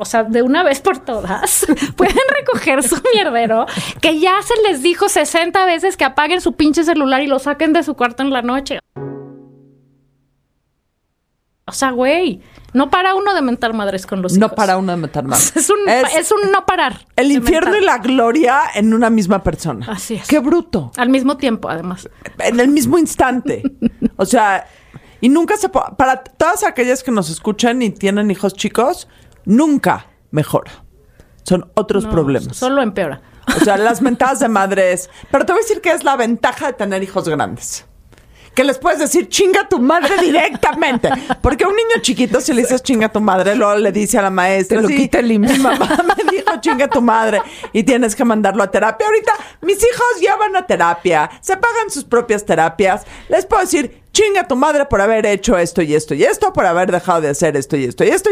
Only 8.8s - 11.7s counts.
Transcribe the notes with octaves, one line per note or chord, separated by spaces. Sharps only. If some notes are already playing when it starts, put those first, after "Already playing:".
C#3 B3 F#4 G#4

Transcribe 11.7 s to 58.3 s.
O sea, güey, no para uno de mentar madres con los hijos. No para uno de meter más. Es un, es, un no parar. el infierno mentar. y la gloria en una misma persona. Así es. Qué bruto. Al mismo tiempo, además. En el mismo instante. O sea, y nunca se para todas aquellas que nos escuchan y tienen hijos chicos, nunca mejora. Son otros No, problemas. Solo empeora. O sea, las mentadas de madres. Pero te voy a decir que es la ventaja de tener hijos grandes. Que les puedes decir chinga tu madre directamente. Porque a un niño chiquito, si le dices chinga tu madre, luego le dice a la maestra. Te lo "Sí, quita el IMSS". Mi mamá me dijo chinga tu madre. Y tienes que mandarlo a terapia. Ahorita, mis hijos ya van a terapia. Se pagan sus propias terapias. Les puedo decir chinga tu madre por haber hecho esto y esto y esto, por haber dejado de hacer esto y esto y esto.